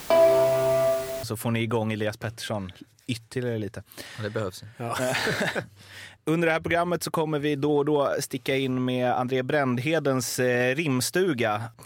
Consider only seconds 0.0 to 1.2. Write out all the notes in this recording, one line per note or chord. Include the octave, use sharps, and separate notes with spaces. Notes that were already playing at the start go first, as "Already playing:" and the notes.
C3 E4 E5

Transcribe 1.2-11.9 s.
så får ni igång Elias Pettersson ytterligare lite. Ja, det behövs. Under det här programmet så kommer vi då och då sticka in med André Brändhedens eh, rimstuga.